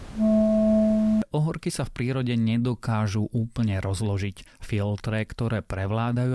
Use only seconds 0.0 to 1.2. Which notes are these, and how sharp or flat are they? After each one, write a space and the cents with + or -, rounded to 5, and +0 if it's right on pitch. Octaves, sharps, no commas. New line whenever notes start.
A3 -30